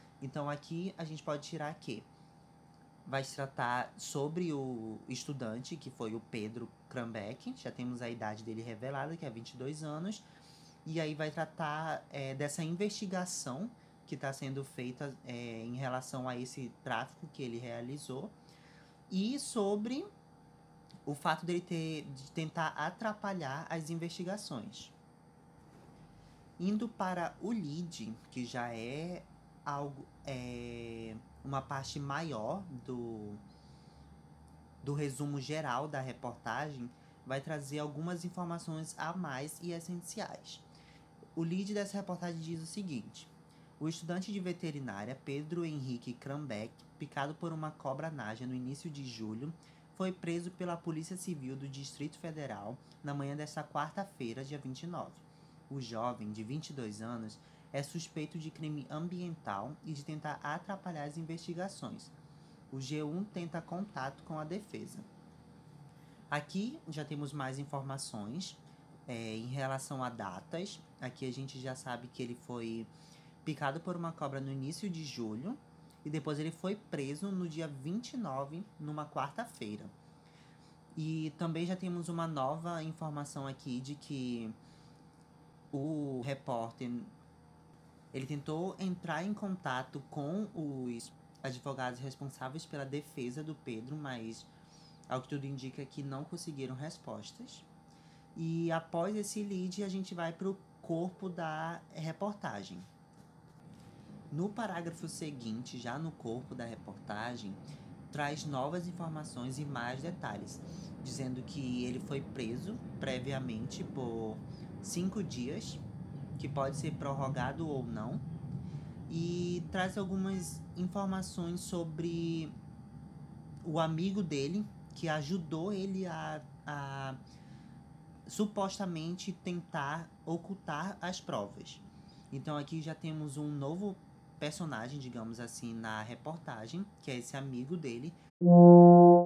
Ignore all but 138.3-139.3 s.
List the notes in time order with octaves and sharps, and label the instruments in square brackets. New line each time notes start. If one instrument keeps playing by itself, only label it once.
[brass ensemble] F3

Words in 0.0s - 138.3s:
Então aqui a gente pode tirar que vai se tratar sobre o estudante, que foi o Pedro Krambeck, já temos a idade dele revelada, que é 22 anos, e aí vai tratar é, dessa investigação que está sendo feita é, em relação a esse tráfico que ele realizou, e sobre o fato dele ter de tentar atrapalhar as investigações. Indo para o lead, que já é algo é uma parte maior do do resumo geral da reportagem, vai trazer algumas informações a mais e essenciais. O lead dessa reportagem diz o seguinte: o estudante de veterinária Pedro Henrique Krambeck, picado por uma cobra naja no início de julho, foi preso pela Polícia Civil do Distrito Federal na manhã desta quarta-feira, dia 29. O jovem, de 22 anos, é suspeito de crime ambiental e de tentar atrapalhar as investigações. O G1 tenta contato com a defesa. Aqui já temos mais informações é, em relação a datas. Aqui a gente já sabe que ele foi picado por uma cobra no início de julho e depois ele foi preso no dia 29, numa quarta-feira. E também já temos uma nova informação aqui de que o repórter ele tentou entrar em contato com os advogados responsáveis pela defesa do Pedro, mas ao que tudo indica que não conseguiram respostas. E após esse lead, a gente vai para o corpo da reportagem. No parágrafo seguinte, já no corpo da reportagem, traz novas informações e mais detalhes, dizendo que ele foi preso previamente por cinco dias, que pode ser prorrogado ou não, e traz algumas informações sobre o amigo dele que ajudou ele a, a supostamente tentar ocultar as provas. Então aqui já temos um novo personagem, digamos assim, na reportagem, que é esse amigo dele,